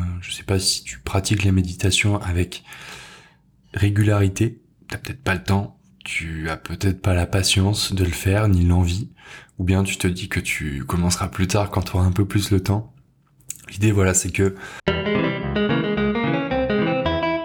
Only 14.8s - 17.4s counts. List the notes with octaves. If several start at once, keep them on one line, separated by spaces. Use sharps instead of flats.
E2 G3
G#3
C3 E3
G3
C#2
G#3
C#3 E3 A#3
G#3
C#2 G#3
A#3
C#3 E3
C#4
C2 C4
G#3
C3 E3
C4
E2 E4
E4